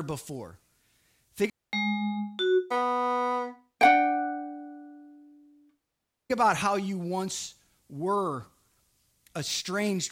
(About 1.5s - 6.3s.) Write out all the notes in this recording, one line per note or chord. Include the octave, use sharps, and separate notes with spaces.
G#3
F#4
B3
D4 F#5 G5